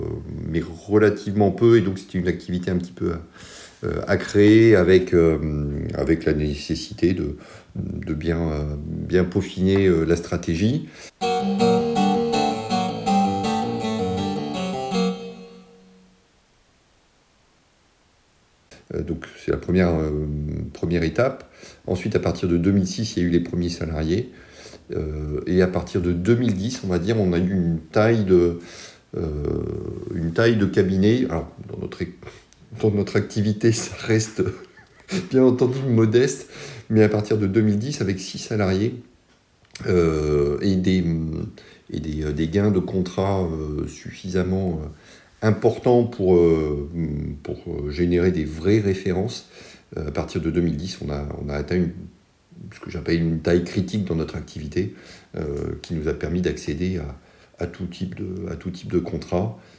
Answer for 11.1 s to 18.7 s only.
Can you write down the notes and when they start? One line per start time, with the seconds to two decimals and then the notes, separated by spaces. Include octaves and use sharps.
11.21 F#3 A#3 F#4
11.40 C2
11.59 A#2 F#3 A#3 D#4
11.77 D#2
11.95 D3 G3 D4 F#4
12.14 D#2
12.33 D3 A3 C4 F#4
12.51 A2
12.70 F#3 A#3 F#4
12.89 A1
13.06 A2 G3 C4 D#4
13.25 G2
13.44 D3 A3 D#4 G4
13.62 A#1
13.80 A2 A3
13.99 F#2
14.17 D3 G3
14.36 D2
14.54 C3 F#3
14.73 C3
14.91 F#3 A#3